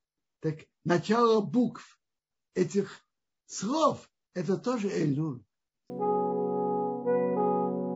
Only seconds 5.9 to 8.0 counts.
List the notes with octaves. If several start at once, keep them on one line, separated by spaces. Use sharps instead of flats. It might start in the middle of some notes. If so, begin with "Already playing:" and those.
Already playing: C#3 F#3 B3
G#4
G#4
C#3 F#3 B3 B4
G#4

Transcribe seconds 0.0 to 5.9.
Так начало букв этих слов– это тоже Элюль.